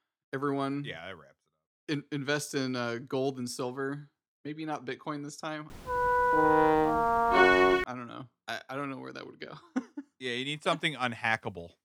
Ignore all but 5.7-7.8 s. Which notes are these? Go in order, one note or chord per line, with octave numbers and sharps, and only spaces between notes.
B4
D#3
A#3
F#2 F#4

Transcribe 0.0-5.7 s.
everyone. Yeah, that wraps it up. In, invest in uh, gold and silver. Maybe not Bitcoin this time.